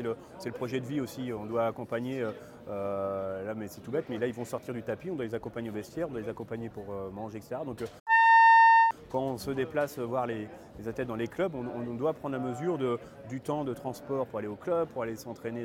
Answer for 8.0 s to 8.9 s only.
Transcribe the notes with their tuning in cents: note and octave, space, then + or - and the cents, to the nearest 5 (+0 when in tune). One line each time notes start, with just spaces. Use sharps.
A#5 -40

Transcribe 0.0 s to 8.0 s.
le, le projet de vie aussi. On doit accompagner, là, mais c'est tout bête, mais là, ils vont sortir du tapis, on doit les accompagner au vestiaire, on doit les accompagner pour manger, etc. Donc,